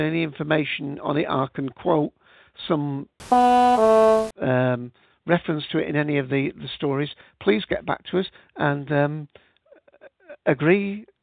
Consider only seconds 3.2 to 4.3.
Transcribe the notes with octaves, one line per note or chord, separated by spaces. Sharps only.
B3
A3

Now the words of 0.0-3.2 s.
any information on it, I can quote some